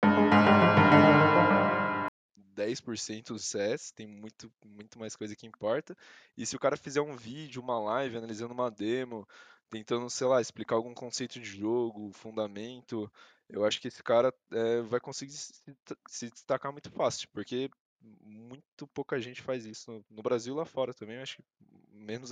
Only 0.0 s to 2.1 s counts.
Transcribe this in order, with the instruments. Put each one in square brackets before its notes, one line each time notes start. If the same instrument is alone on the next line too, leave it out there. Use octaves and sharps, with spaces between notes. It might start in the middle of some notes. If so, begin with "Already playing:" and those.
[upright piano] G2 [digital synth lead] G#3
[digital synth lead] G#3
[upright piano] G#2 [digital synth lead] G#3
[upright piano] G#2 [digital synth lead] G3
[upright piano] G#2 [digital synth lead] F3
[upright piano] G2 [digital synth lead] D#3
[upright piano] G#2 [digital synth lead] D3
[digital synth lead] D#3
D3
D#3
F3
G3